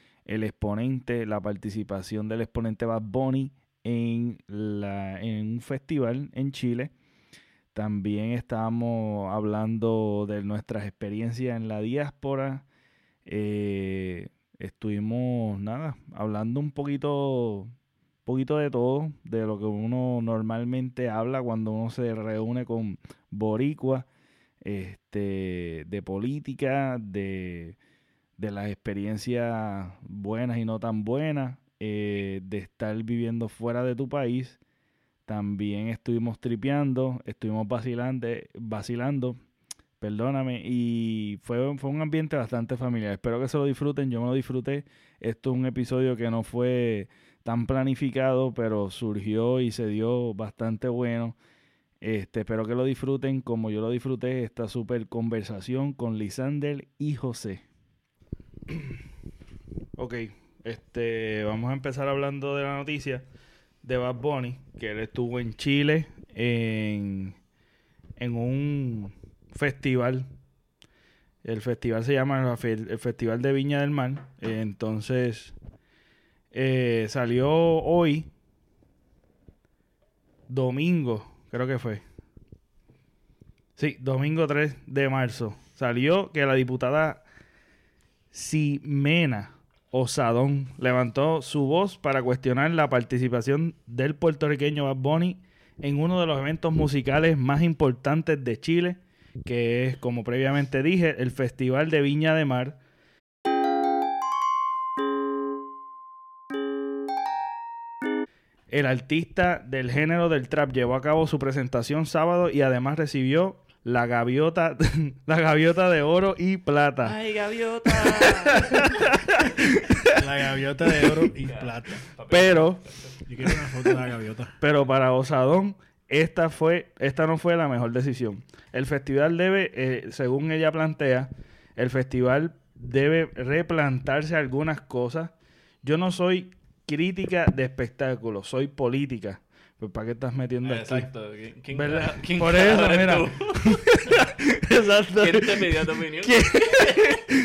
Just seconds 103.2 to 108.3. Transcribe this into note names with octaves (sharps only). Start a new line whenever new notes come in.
C#4 F4 G#4 G5
F5
G5
G#5
C6
C#6
C6
C#4 G#4
C#4 G#4
G5
G#5
A#5
C4 D#4 G#4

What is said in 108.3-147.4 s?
El artista del género del trap llevó a cabo su presentación sábado y además recibió la gaviota, la gaviota de oro y plata. ¡Ay, gaviota! La gaviota de oro y plata. Pero Yo quiero una foto de la gaviota. Pero para Osadón, esta, fue, esta no fue la mejor decisión. El festival debe, eh, según ella plantea, el festival debe replantarse algunas cosas. Yo no soy crítica de espectáculos, soy política. Pues ¿para qué estás metiendo aquí? Exacto. ¿Quién, quién ¿Verdad? carajo- quién Por eso, mira. Exacto. ¿Quién te pidió tu opinión?